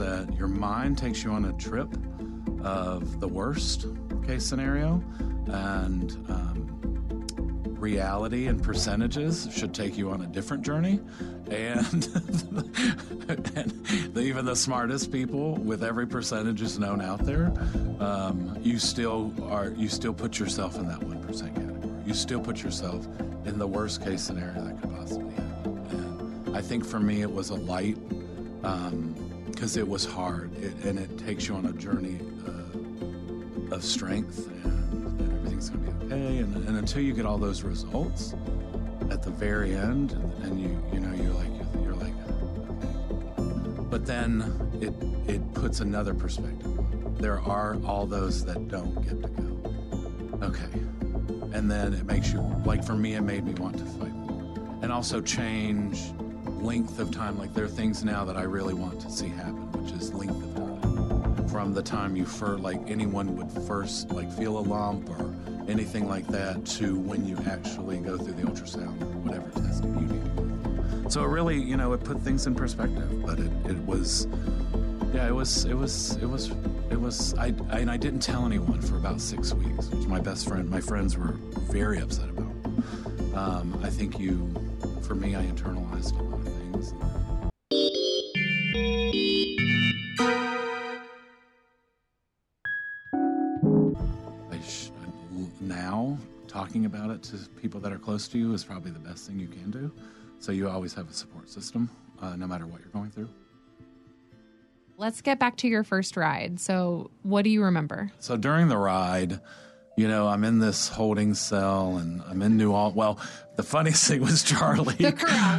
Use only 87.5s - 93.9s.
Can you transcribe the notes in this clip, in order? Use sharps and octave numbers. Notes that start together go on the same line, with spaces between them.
C#4 D#4 G4 A#4 D5
F#4 G#4 C5
D3 F3 G3
B1 G#3 A#4
G#3 B3 D#4 G4
A2 D3 F#3 A#3
B3 A#4 D#6 G6 B6 D7
G#6
C#4 D#4 F4 F#5
D#3 F3 G#3 C4 D4 G#4